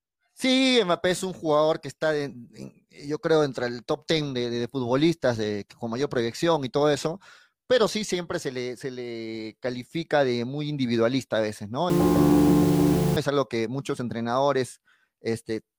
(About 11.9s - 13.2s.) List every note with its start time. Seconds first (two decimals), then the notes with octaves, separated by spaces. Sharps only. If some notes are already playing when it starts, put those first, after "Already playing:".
Already playing: D3 F3
12.00 D2
12.15 D2
12.31 D3
12.47 F3
12.62 D2
12.79 D2
12.94 D3